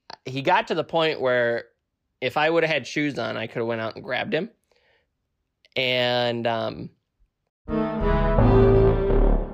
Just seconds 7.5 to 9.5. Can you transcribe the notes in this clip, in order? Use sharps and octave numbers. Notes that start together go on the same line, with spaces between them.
D#3 A3 B3
D#1 C#2 E3 G#3
A1 B3 G4
G3
D1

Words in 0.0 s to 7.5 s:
he got to the point where if I would have had shoes on, I could have went out and grabbed him. And um,